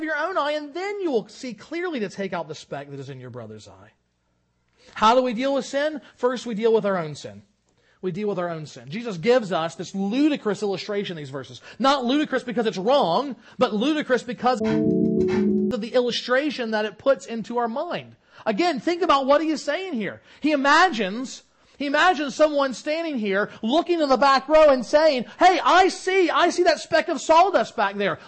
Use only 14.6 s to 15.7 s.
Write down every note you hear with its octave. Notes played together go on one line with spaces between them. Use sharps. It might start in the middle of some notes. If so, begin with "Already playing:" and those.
Already playing: A3
D#3
F#3
A3
F#4
G#3
F#4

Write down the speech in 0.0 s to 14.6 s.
your own eye, and then you will see clearly to take out the speck that is in your brother's eye. How do we deal with sin? First, we deal with our own sin. We deal with our own sin. Jesus gives us this ludicrous illustration these verses. Not ludicrous because it's wrong, but ludicrous because